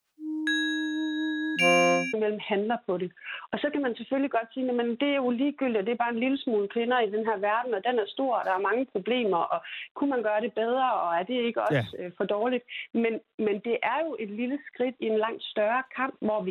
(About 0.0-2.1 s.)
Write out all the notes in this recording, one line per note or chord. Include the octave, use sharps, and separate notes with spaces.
D#4
G#6
F3 C4 D7 F7